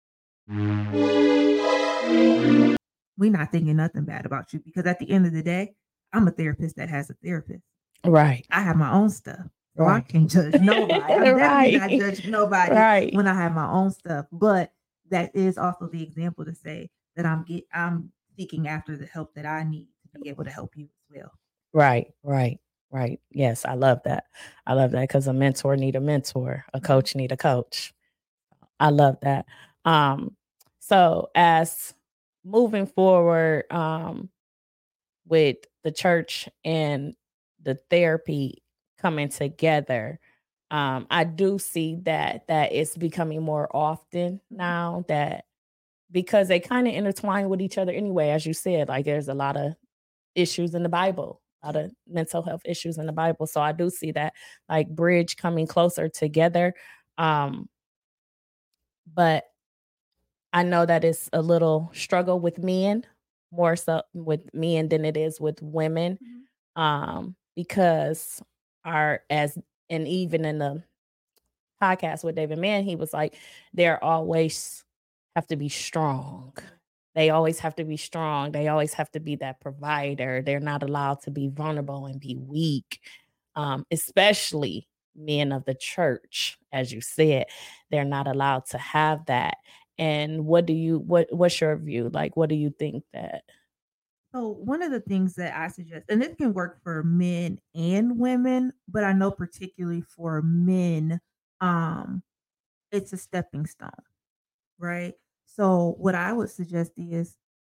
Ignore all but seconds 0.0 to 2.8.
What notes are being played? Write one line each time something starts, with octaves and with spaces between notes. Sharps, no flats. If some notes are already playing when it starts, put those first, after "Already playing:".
G#2
D4 G#4 B4
B4 C5 D#5 E5 G#5 B5
A#3 E4 C5
B2 A#3 D4